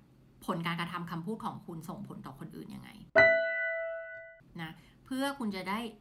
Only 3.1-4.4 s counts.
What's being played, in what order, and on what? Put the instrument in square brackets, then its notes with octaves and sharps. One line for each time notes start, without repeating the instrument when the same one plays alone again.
[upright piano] E5 F#6 B6